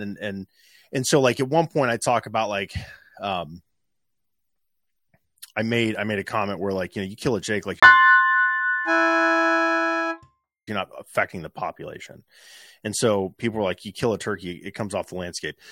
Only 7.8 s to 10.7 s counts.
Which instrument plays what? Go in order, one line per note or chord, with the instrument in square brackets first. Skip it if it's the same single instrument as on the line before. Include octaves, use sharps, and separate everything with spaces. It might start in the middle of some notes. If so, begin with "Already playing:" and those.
[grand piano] C6 [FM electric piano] F#6 A6
[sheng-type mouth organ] E4 G#5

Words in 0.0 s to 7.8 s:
And and and so like at one point I talk about like um I made I made a comment where like you know you kill a Jake like